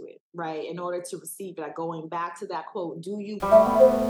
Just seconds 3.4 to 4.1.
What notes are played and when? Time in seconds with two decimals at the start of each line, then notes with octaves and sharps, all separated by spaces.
3.42 G3
3.51 A3 E5
3.66 B3
3.80 C5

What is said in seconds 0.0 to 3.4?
it right? In order to receive it. Going back to that quote do you